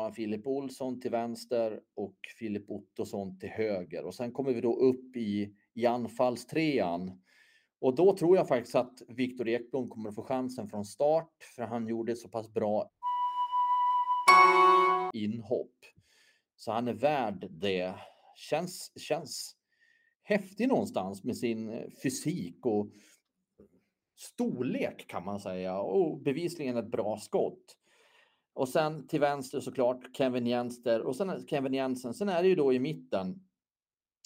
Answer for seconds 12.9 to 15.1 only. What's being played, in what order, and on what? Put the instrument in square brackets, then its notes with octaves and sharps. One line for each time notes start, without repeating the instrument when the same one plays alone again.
[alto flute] B5
[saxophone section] F3 F#3 F#4 [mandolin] C#6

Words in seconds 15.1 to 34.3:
inhopp. Så han är värd det. Känns, känns häftig någonstans med sin eh, fysik och storlek kan man säga och bevisligen ett bra skott. Och sen till vänster såklart Kevin Jenster och sen Kevin Jensen. Sen är det ju då i mitten.